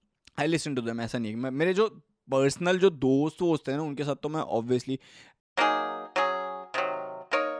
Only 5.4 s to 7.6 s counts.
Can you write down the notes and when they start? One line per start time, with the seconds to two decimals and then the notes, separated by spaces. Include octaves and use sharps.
5.57 F#3 A#3 D#4 G#4
6.16 F#3 C#4 G#4
6.74 C3 D#3 F#3
7.31 A#3 D#4 A#4 C#5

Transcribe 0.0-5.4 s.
I listen to them ऐसा नहीं मैं मेरे जो पर्सनल जो दोस्त दोस्त हैं ना उनके साथ तो मैं obviously